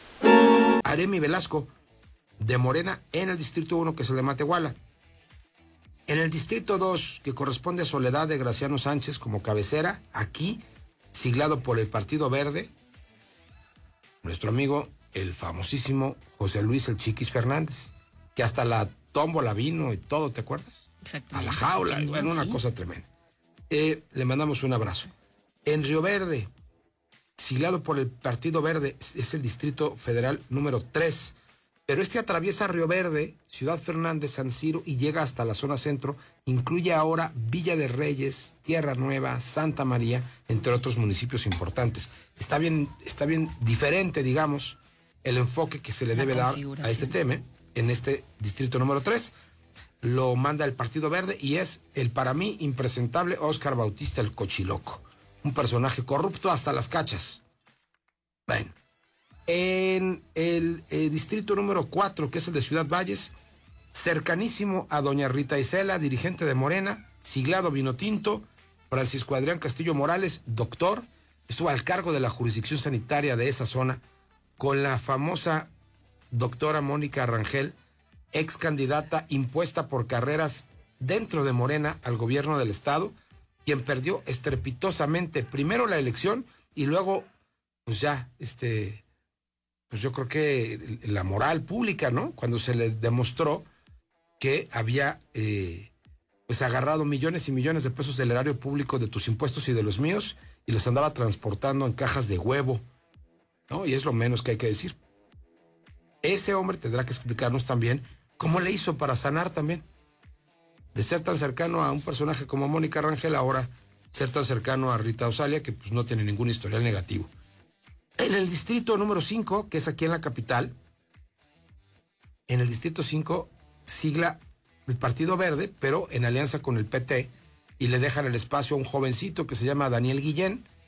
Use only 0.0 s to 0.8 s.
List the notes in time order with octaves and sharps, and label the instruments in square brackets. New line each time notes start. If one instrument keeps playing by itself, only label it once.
[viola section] A3 A#3 C#4 F#4 A#4 A5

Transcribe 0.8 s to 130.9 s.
Aremi Velasco, de Morena, en el Distrito 1, que es el de Matehuala. En el Distrito 2, que corresponde a Soledad de Graciano Sánchez como cabecera, aquí, siglado por el Partido Verde, nuestro amigo, el famosísimo José Luis El Chiquis Fernández, que hasta la tómbola vino y todo, ¿te acuerdas? A la jaula, bueno, una cosa tremenda. Eh, le mandamos un abrazo. En Río Verde, siglado por el Partido Verde, es el Distrito Federal número 3 pero este atraviesa Río Verde, Ciudad Fernández, San Ciro y llega hasta la zona centro. Incluye ahora Villa de Reyes, Tierra Nueva, Santa María, entre otros municipios importantes. Está bien, está bien diferente, digamos, el enfoque que se le debe dar a este tema en este distrito número 3. Lo manda el Partido Verde y es el para mí impresentable Oscar Bautista el Cochiloco. Un personaje corrupto hasta las cachas. Bueno en el, eh, distrito número 4, que es el de Ciudad Valles, cercanísimo a doña Rita Isela, dirigente de Morena, siglado Vinotinto, Francisco Adrián Castillo Morales, doctor, estuvo al cargo de la jurisdicción sanitaria de esa zona, con la famosa doctora Mónica Rangel, ex candidata impuesta por carreras dentro de Morena al gobierno del estado, quien perdió estrepitosamente primero la elección y luego, pues ya, este, pues yo creo que la moral pública, ¿no? Cuando se le demostró que había eh, pues agarrado millones y millones de pesos del erario público de tus impuestos y de los míos y los andaba transportando en cajas de huevo, ¿no? Y es lo menos que hay que decir. Ese hombre tendrá que explicarnos también cómo le hizo para sanar también. De ser tan cercano a un personaje como Mónica Rangel, ahora ser tan cercano a Rita Osalia, que pues no tiene ningún historial negativo. En el distrito número 5, que es aquí en la capital, en el distrito 5 sigla el Partido Verde, pero en alianza con el PT, y le dejan el espacio a un jovencito que se llama Daniel Guillén,